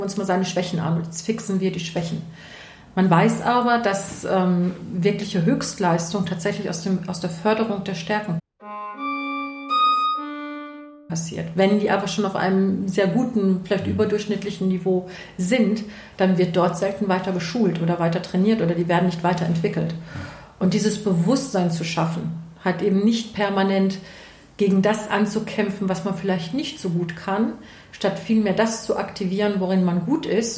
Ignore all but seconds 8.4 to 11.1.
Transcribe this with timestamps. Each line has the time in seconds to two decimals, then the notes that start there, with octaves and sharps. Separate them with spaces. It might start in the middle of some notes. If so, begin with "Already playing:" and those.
8.62 G#3
8.96 C#4 D6
9.69 D#6
10.17 D4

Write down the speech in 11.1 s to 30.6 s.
passiert. Wenn die aber schon auf einem sehr guten, vielleicht überdurchschnittlichen Niveau sind, dann wird dort selten weiter geschult oder weiter trainiert oder die werden nicht weiterentwickelt. Und dieses Bewusstsein zu schaffen, hat eben nicht permanent gegen das anzukämpfen, was man vielleicht nicht so gut kann, statt vielmehr das zu aktivieren, worin man gut ist.